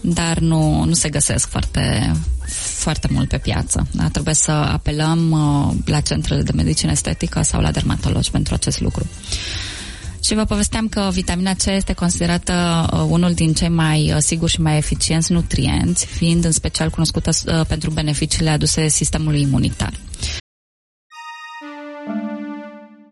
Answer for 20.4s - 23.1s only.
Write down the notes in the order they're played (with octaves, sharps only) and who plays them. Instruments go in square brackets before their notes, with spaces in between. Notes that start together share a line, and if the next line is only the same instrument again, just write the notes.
[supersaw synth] A#5 D#6 A#6
D4
[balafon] G#3 A3